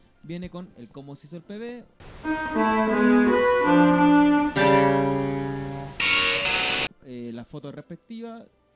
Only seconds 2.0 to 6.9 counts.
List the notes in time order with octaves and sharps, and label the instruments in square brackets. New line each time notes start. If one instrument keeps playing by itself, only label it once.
[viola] D#4
A3 E4
G#3 B3
F#4 B4
F3 D4
D4
[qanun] C#3 G3 G4 A5
[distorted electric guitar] A#4 C#5
C2 F#3